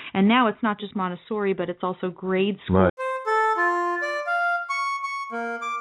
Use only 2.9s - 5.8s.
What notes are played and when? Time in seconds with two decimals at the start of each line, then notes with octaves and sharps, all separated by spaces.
2.99 C5
3.26 A4
3.57 F4
4.02 D5
4.27 F5
4.69 C#6
5.04 C#6
5.32 A#3
5.62 D6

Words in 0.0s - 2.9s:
And now it's not just Montessori, but it's also grade Right.